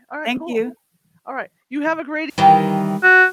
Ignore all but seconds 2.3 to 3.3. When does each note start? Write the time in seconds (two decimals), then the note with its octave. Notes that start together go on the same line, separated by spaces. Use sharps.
2.38 D#3 E3 G3
3.03 F#4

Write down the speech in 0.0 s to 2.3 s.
all right. thank cool. you All right, you have a great